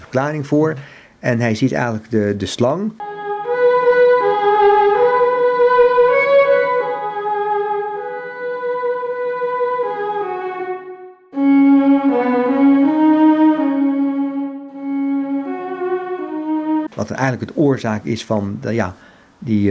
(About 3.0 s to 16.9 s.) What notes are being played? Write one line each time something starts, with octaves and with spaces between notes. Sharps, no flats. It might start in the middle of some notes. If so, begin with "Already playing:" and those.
Already playing: G#4
B4
B4
G#4
B4
B4
C#5
B4
G#4
B4
B4
G#4
F#4
C#4
B3
C#4
D#4
C#4
C#4
F#4
D#4